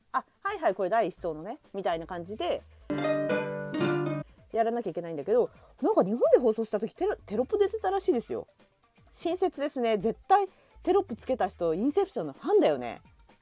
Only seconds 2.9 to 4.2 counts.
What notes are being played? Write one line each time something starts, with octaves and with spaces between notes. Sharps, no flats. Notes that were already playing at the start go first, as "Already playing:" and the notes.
Already playing: D3 G3 D4
F5
D#5
D3 G3 D4 B4
D#4
D3 G3 D4 F4
D#4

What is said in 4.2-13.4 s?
やらなきゃいけないんだけどなんか日本で放送した時テロテロップ出てたらしいですよ。親切ですね。絶対テロップつけた人インセプションのファンだよね。